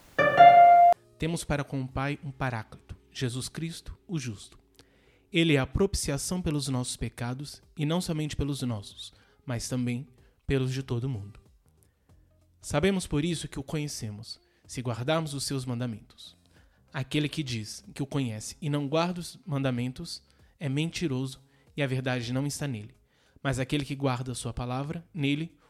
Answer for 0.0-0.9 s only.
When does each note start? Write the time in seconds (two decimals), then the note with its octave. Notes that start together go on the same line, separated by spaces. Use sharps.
0.19 D5
0.37 F5